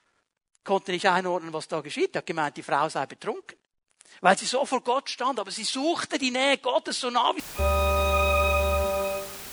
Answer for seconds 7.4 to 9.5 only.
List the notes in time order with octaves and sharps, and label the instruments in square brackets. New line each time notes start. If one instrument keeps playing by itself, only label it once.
[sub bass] D2 [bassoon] G3 [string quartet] D#6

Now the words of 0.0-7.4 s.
konnte nicht einordnen, was da geschieht. Er hat gemeint, die Frau sei betrunken. Weil sie so vor Gott stand, aber sie suchte die Nähe Gottes so nah, wie